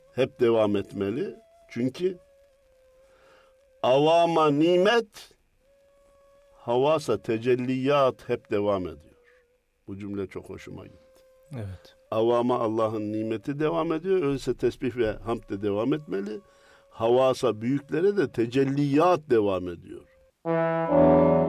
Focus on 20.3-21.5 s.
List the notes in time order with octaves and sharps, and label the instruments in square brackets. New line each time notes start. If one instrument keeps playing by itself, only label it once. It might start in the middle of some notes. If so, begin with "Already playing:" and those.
[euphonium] E3
[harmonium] E2 E3 F#3 [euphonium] D4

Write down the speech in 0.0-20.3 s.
hep devam etmeli? Çünkü avama nimet havasa tecelliyat hep devam ediyor. Bu cümle çok hoşuma gitti. Evet. Avama Allah'ın nimeti devam ediyor. Öyleyse tesbih ve hamd de devam etmeli. Havasa büyüklere de tecelliyat devam ediyor.